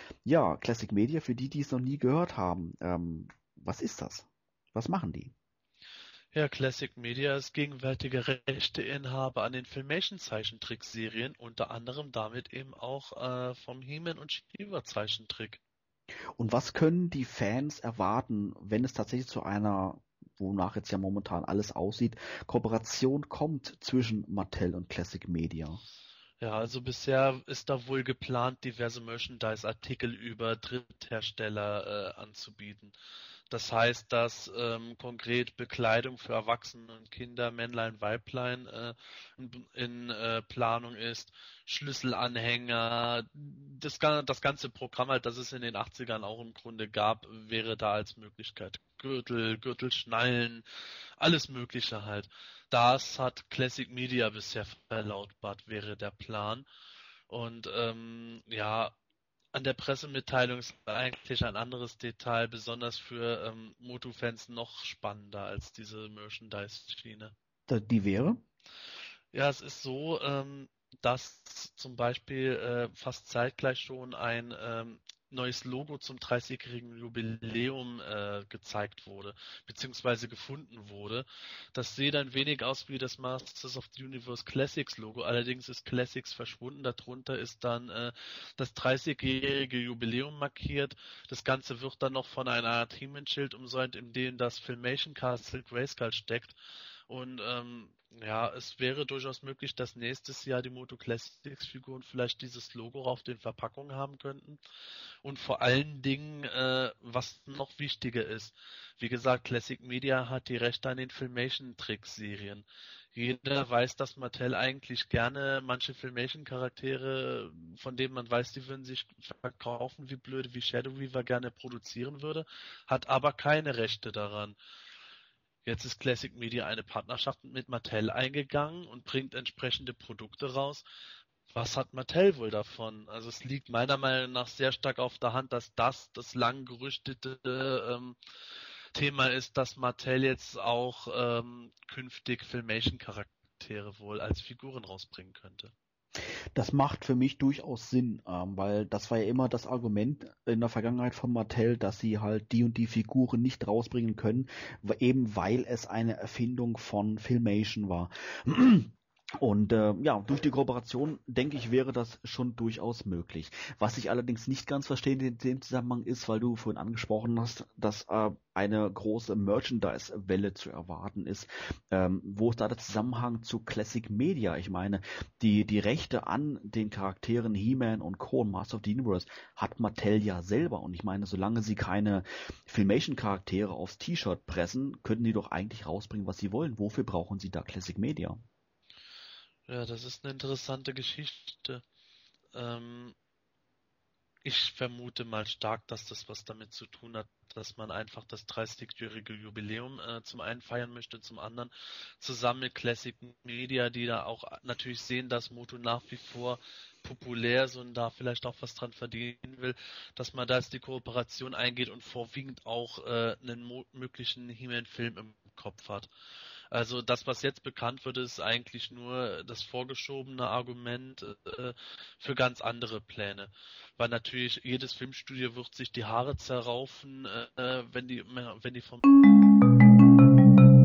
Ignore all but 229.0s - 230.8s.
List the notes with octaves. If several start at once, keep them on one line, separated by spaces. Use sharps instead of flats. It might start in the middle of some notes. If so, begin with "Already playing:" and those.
C#4
G#3
G#3
B2
G#3
C#4
C3
G3
C3